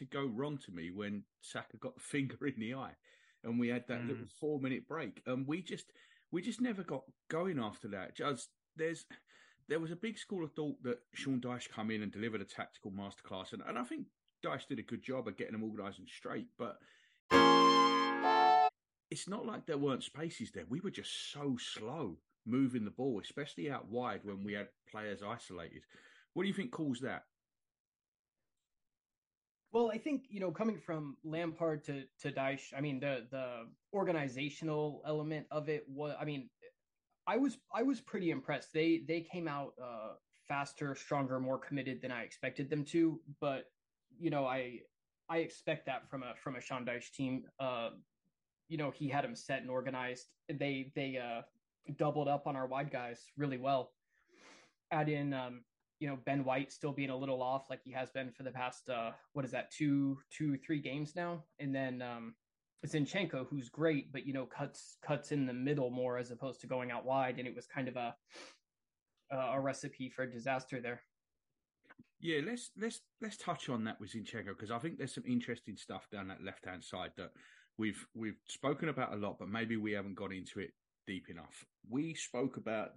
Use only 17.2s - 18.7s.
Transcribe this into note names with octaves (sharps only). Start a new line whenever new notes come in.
F3 A#3 C#4 G#4 G#5 C6
A4 E5 F#5 C6